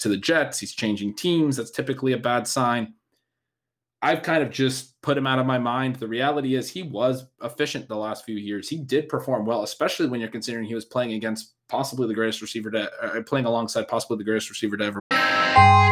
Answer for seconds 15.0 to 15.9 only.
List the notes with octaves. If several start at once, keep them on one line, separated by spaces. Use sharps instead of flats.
C4 D#4 E6 G#6
G2 G#4 G5 C6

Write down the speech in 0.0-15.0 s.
to the Jets. He's changing teams. That's typically a bad sign. I've kind of just put him out of my mind. The reality is he was efficient the last few years. He did perform well, especially when you're considering he was playing against possibly the greatest receiver to uh, playing alongside possibly the greatest receiver to ever